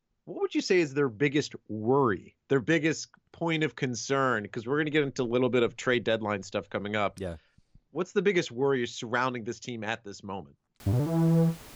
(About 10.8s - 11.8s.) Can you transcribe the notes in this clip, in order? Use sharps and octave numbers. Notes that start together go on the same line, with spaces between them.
G2
B2
D3
E3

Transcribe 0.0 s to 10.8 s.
what would you say is their biggest worry, their biggest point of concern? Because we're going to get into a little bit of trade deadline stuff coming up. Yeah. What's the biggest worry surrounding this team at this moment?